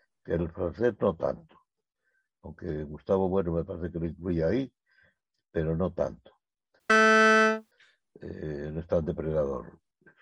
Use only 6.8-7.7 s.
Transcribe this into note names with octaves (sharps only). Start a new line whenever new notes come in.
A3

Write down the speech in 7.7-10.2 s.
Eh, no es tan depredador.